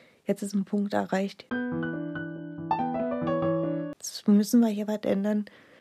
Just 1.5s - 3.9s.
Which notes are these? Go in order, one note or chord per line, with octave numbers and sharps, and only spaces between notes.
B3 G6
E3
F#6
D4
E3 F#6
D4
E3
A5
B3 G5
E5
B3
D5
E3
C#5
E3 C#5
D4